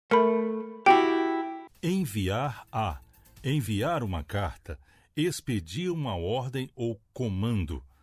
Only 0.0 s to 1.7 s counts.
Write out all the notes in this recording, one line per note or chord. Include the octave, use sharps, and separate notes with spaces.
A3 A#4 B5
E4 F#4 G4 G5